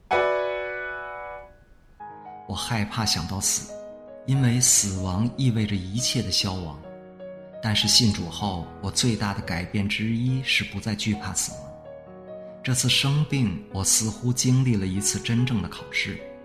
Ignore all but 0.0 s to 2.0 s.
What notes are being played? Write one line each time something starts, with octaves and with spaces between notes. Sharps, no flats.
F#4 B4 D5 E5 F#5 G#5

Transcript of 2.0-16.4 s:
我害怕想到死。因为死亡意味着一切的消亡，但是信主后，我最大的改变之一是不再惧怕死亡。这次生病，我似乎经历了一次真正的考试，